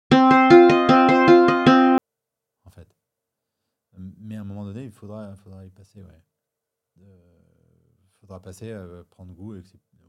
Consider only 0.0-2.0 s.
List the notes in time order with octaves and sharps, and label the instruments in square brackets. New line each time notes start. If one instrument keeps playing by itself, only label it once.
[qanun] C4
C5
F4
D#5
C4
C5
F4
D#5
C4